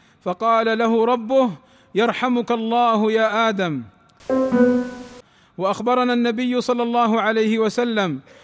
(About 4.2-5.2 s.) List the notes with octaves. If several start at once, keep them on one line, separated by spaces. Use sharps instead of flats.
C4
B3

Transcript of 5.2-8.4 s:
وأخبرنا النبي صلى الله عليه وسلم